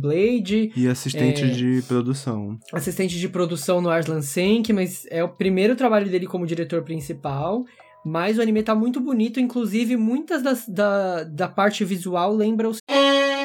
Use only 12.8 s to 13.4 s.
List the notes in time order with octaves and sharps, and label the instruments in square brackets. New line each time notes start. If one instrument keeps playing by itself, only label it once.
[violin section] C#4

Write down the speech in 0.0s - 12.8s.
Blade, E assistente É. de produção. assistente de produção no Arslan Senk, mas é o primeiro trabalho dele como diretor principal. Mas o anime tá muito bonito, inclusive muitas das, da, da parte visual lembra os